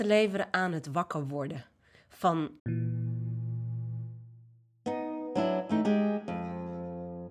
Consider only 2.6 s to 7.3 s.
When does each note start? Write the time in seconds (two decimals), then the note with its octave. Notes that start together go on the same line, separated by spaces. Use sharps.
2.66 A#2 E3
4.86 B3 D#4
5.35 F#3 D4 E4
5.69 E3 A3 D#4
5.85 G#3 G4 G#4
6.28 F2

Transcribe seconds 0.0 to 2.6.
leveren aan het wakker worden van